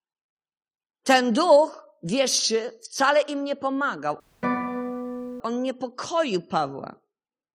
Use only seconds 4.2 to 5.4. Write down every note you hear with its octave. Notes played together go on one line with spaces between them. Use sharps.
B3 D5